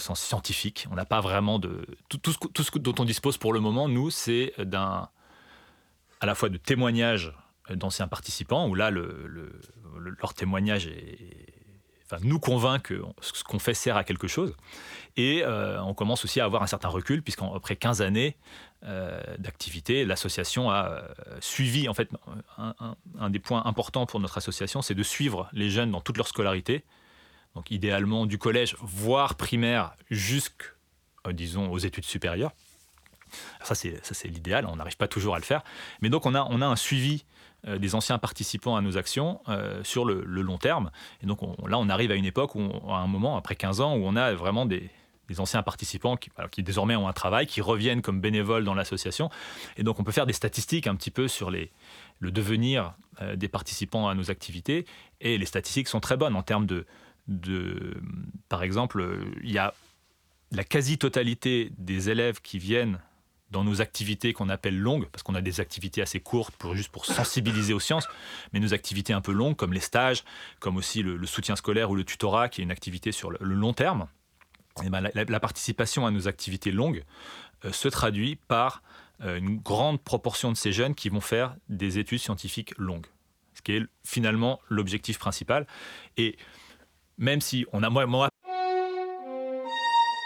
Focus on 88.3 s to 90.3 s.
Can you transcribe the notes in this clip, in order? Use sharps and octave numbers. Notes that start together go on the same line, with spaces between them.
F#4
C4
A#5